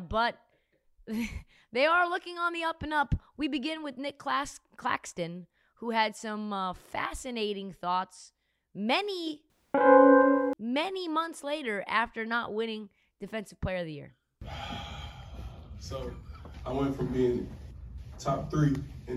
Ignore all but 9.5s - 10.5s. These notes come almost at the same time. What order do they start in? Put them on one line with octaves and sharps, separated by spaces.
C#4 B4 C5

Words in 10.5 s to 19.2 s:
many months later after not winning Defensive Player of the Year. So I went from being top three in